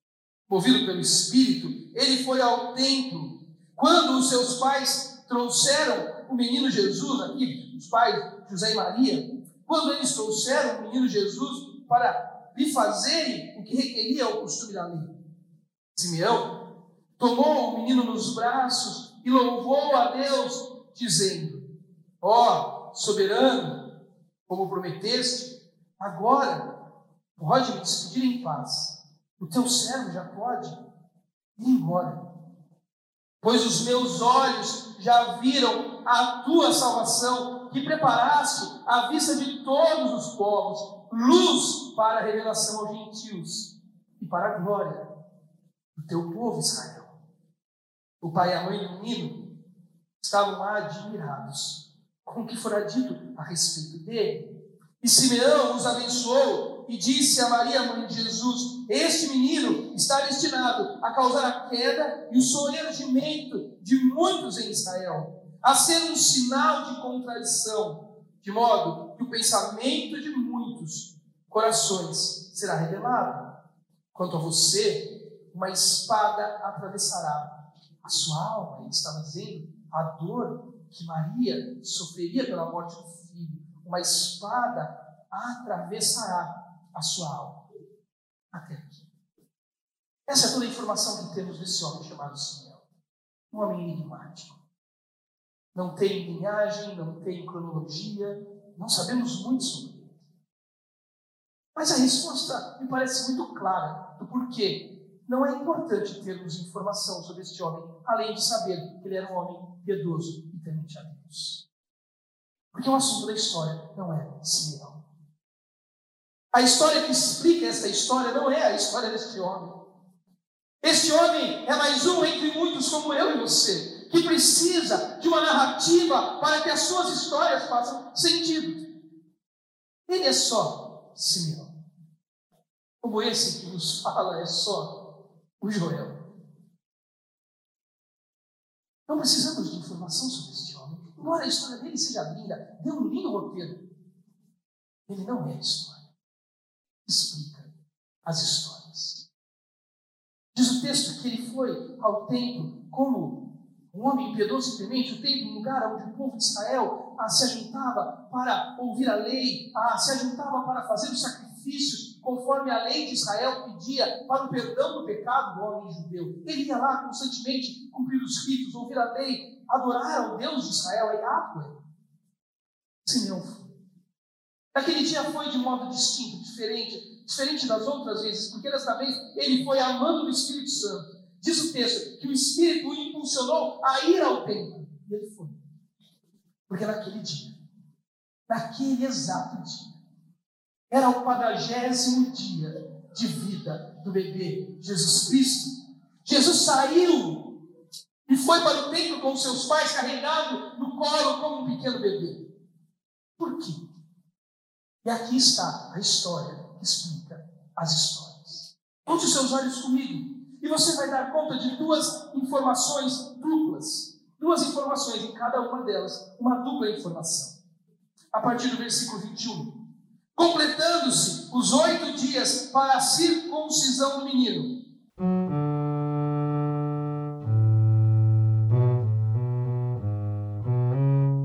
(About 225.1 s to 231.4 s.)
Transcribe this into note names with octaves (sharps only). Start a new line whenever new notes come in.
F#3
D3
A2
B2
A2
B2
G#2
B2
C#3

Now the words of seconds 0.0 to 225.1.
Movido pelo Espírito, ele foi ao templo. Quando os seus pais trouxeram o menino Jesus, aqui, os pais José e Maria, quando eles trouxeram o menino Jesus para lhe fazerem o que requeria o costume da lei, Simeão tomou o menino nos braços e louvou a Deus, dizendo: Ó oh, soberano, como prometeste, agora pode me despedir em paz. O teu servo já pode ir embora. Pois os meus olhos já viram a tua salvação, que preparaste à vista de todos os povos, luz para a revelação aos gentios e para a glória do teu povo Israel. O pai e a mãe do menino estavam admirados com o que fora dito a respeito dele. E Simeão os abençoou e disse a Maria, mãe de Jesus: Este menino está destinado a causar a queda e o soergimento de muitos em Israel, a ser um sinal de contradição, de modo que o pensamento de muitos corações será revelado. Quanto a você, uma espada atravessará a sua alma, ele estava dizendo, a dor que Maria sofreria pela morte do filho, uma espada atravessará a sua alma. Até aqui. Essa é toda a informação que temos desse homem chamado Simeão. Um homem enigmático. Não tem linhagem, não tem cronologia, não sabemos muito sobre ele. Mas a resposta me parece muito clara do porquê não é importante termos informação sobre este homem, além de saber que ele era um homem piedoso e temente a Deus. Porque o assunto da história não é Simeão. A história que explica esta história não é a história deste homem. Este homem é mais um entre muitos como eu e você, que precisa de uma narrativa para que as suas histórias façam sentido. Ele é só Simeão. Como esse que nos fala é só o Joel. Não precisamos de informação sobre este homem. Embora a história dele seja linda, dê um lindo roteiro. Ele não é a história. Explica as histórias. Diz o texto que ele foi ao templo como um homem piedoso e temente, o templo, um lugar onde o povo de Israel ah, se ajuntava para ouvir a lei, ah, se ajuntava para fazer os sacrifícios conforme a lei de Israel pedia para o perdão do pecado do homem judeu. Ele ia lá constantemente cumprir os ritos, ouvir a lei, adorar ao Deus de Israel, a Yahweh. Simeão foi. Naquele dia foi de modo distinto, diferente, diferente das outras vezes, porque desta vez ele foi amando do Espírito Santo. Diz o texto que o Espírito o impulsionou a ir ao templo. E ele foi. Porque naquele dia, naquele exato dia, era o quadragésimo dia de vida do bebê Jesus Cristo. Jesus saiu e foi para o templo com seus pais, carregado no colo como um pequeno bebê. Por quê? E aqui está a história que explica as histórias. Conte os seus olhos comigo e você vai dar conta de duas informações duplas. Duas informações, em cada uma delas, uma dupla informação. A partir do versículo 21. Completando-se os oito dias para a circuncisão do menino,